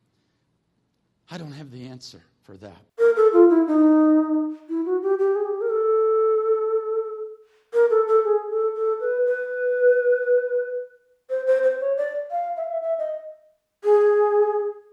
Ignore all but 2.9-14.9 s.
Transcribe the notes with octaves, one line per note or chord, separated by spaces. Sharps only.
A#4
A4
F4
E4
D#4
E4
F#4
G4
G4
G#4
G4
A#4
A4
A#4
A4
A4
G#4
A4
A4
B4
B4
C5
C5
C5
C#5
D5
F5
E5
F5
E5
E5
D#5
G#4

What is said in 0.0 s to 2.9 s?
I don't have the answer for that.